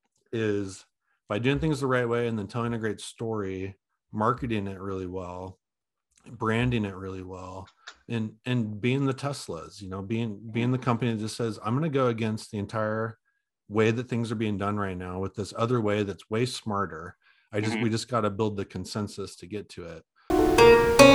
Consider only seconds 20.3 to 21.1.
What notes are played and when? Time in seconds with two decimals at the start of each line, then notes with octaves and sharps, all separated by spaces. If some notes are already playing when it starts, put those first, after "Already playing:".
Already playing: D#4 F4 F#4
20.38 A4
20.58 A#3 A#4
20.99 C#4 C5